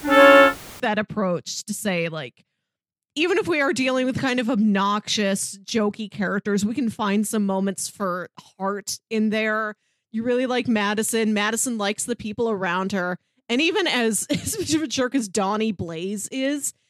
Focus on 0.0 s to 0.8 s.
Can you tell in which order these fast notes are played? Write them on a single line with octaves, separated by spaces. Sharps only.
D4 C#4 A4 C#5 F4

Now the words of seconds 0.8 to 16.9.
that approach to say, like, even if we are dealing with kind of obnoxious, jokey characters, we can find some moments for heart in there. You really like Madisynn. Madisynn likes the people around her. And even as, as much of a jerk as Donnie Blaze is,